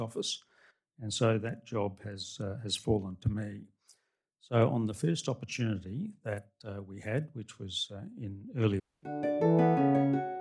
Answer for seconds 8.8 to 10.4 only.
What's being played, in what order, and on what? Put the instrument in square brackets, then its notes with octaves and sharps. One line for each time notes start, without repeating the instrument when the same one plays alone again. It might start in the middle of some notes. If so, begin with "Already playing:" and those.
[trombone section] D3 [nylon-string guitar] F#4
[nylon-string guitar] D5
[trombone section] E3 [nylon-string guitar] A4
[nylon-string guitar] B3
[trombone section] C#3 [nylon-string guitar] C#4
[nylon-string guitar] C#5
F#4